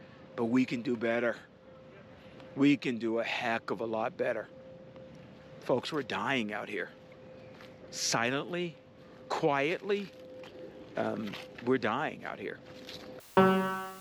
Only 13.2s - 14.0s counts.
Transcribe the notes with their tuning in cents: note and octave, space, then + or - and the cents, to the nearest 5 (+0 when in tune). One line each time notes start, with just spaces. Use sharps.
F#3 +35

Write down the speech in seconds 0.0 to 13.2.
but we can do better. We can do a heck of a lot better. Folks, we're dying out here. Silently, quietly, um, we're dying out here.